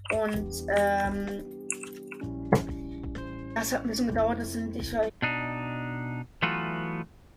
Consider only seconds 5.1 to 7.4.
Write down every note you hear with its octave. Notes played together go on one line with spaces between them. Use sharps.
B2 D4 D#4
E3 F#3 A3 B3 F4 F#4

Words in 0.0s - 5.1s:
Und, ähm, das hat ein bisschen gedauert. Das sind, ich weiß,